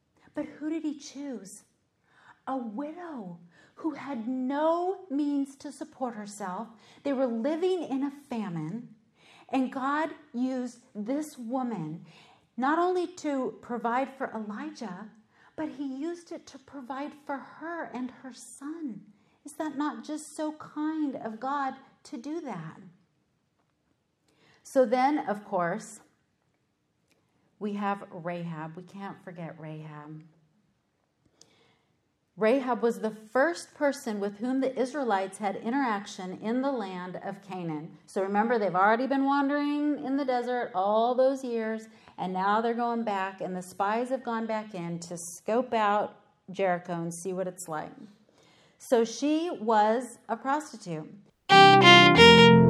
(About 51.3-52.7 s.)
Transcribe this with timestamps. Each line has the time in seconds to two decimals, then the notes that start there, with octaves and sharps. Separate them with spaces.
51.49 C3 E3 G3 D4 G4
51.82 C3 E3 G3 D4 F4
52.16 F2 C3 F3 A3 A#4
52.50 C3 F3 A3